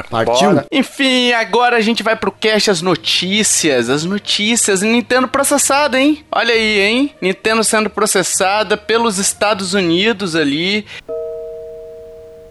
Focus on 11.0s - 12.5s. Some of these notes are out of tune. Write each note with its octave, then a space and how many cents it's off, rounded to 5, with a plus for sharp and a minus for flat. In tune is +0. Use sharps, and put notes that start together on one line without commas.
A#4 +0 E5 -45